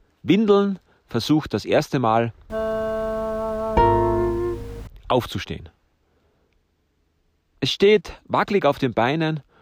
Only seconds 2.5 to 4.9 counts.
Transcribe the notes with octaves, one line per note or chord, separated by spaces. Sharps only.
A3
G#1 F4 A#4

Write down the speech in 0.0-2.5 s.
Windeln, versucht das erste Mal